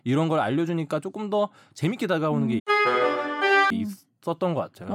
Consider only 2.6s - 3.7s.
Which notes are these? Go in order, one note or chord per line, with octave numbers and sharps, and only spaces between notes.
G#4
B2
D4
D4
G4